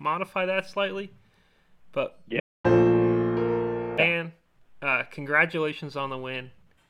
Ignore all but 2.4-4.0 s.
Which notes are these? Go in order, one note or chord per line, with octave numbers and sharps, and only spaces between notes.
A#1 A#2 F3 A3 C5
A#4